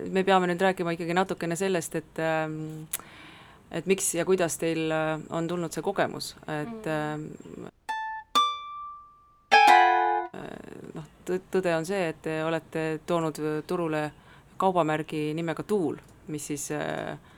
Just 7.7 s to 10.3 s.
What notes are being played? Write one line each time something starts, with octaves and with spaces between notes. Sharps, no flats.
A5
D6
A4 G5 G#5
F4 F#5 B5